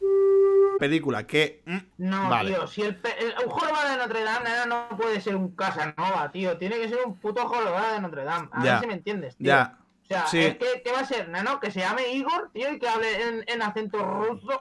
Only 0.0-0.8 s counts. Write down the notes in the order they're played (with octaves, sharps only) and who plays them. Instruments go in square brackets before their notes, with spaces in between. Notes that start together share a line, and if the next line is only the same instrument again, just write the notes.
[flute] G4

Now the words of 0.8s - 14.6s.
película que... mm, No, vale. tío, si el, pe- el, un jorobado de Notre Dame no, no puede ser un Casanova, tío. Tiene que ser un puto jorobado de Notre Dame. A Ya, ver si me entiendes, tío. Ya, O sea, sí. es que, ¿qué va a ser? ¿Nano? Que se llame Igor, tío, y que hable en, en acento ruso.